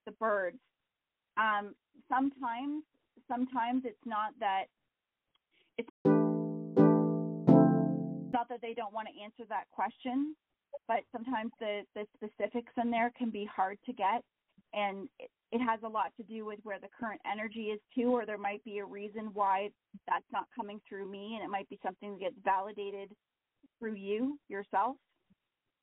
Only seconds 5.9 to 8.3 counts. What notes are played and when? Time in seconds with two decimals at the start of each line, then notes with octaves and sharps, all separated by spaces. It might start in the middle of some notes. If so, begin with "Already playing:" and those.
6.05 E3 A3 D4 G4 B4
6.77 E3 A3 D4 G4 B4
7.47 D3 F3 A3 C4 E4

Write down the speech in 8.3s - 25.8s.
not that they don't want to answer that question, but sometimes the the specifics in there can be hard to get, and it, it has a lot to do with where the current energy is too, or there might be a reason why that's not coming through me, and it might be something that gets validated through you yourself.